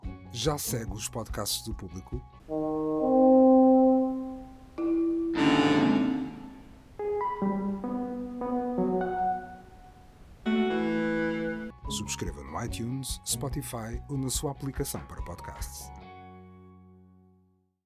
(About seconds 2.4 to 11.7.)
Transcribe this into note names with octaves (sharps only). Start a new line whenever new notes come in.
D#3
C4
E4
D#2 G#2 D3 C#4
A#3 C4
G#4
B5
G3
B3
B3
F#3
F#5
A3 F#4
E3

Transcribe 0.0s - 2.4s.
Já segue os podcasts do Público?